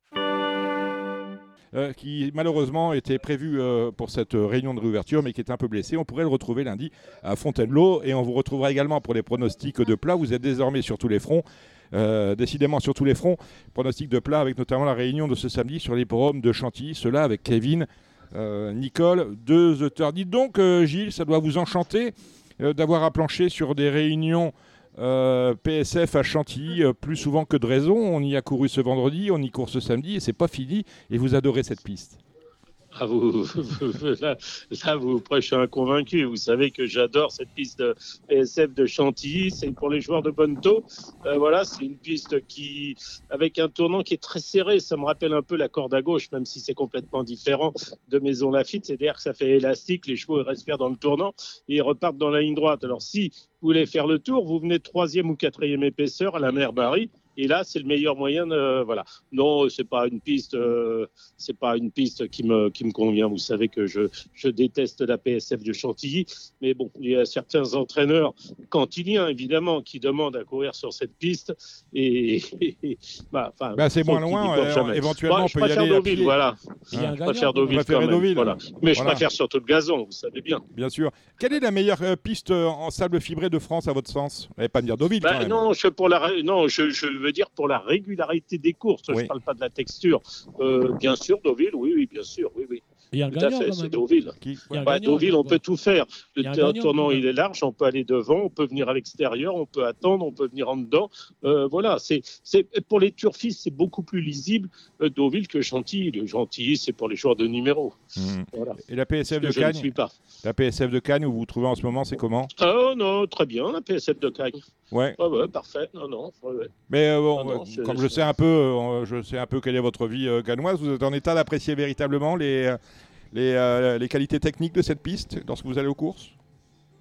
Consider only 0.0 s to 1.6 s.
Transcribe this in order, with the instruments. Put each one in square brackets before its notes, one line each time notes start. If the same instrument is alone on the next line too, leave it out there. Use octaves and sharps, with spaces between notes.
[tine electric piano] G3 [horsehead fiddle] D4 [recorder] B4 [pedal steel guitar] D5